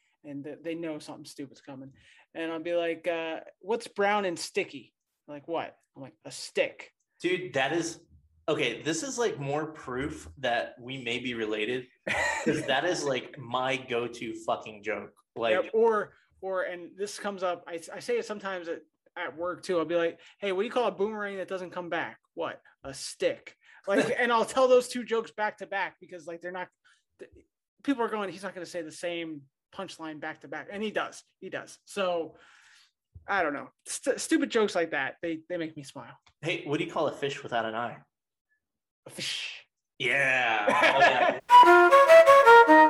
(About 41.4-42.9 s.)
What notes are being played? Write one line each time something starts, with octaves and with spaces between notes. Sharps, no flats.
B5
F4
C#5
E5
C#5
A#4
D#4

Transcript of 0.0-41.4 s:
and th- they know something stupid's coming. And I'll be like, uh, what's brown and sticky? Like what? I'm like, a stick. Dude, that is okay. This is like more proof that we may be related because that is like my go-to fucking joke. Like, or or and this comes up I, I say it sometimes at, at work too i'll be like hey what do you call a boomerang that doesn't come back what a stick like and i'll tell those two jokes back to back because like they're not people are going he's not going to say the same punchline back to back and he does he does so i don't know St- stupid jokes like that they they make me smile hey, what do you call a fish without an eye? A fish. Yeah, oh, yeah.